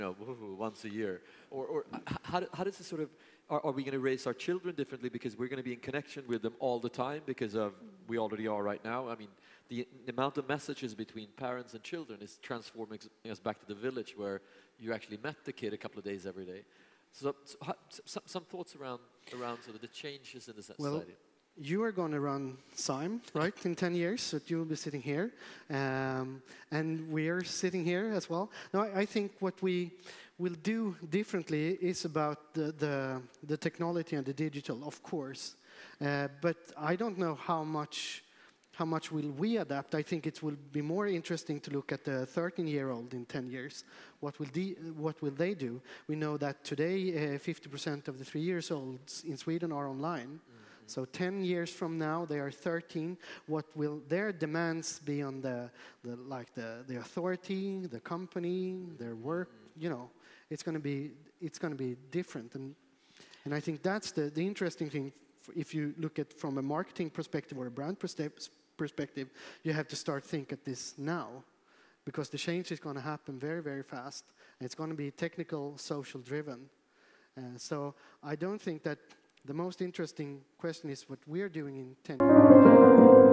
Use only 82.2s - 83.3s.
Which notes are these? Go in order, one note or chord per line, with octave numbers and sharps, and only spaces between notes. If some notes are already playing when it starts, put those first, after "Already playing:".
Already playing: C#4 F4
D#4
D4
C#4
C4 C5
A#3
B3
A#3